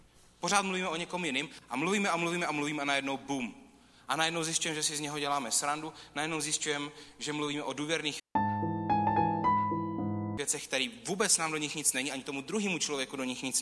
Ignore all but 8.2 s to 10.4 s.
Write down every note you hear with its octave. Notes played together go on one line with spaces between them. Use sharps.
G#2 A5
E3
G#2 G#5
A5
E3 G#5
G#2 B5
E3
G#2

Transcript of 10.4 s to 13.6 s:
věcech, které vůbec nám do nich nic není, ani tomu druhému člověku do nich nic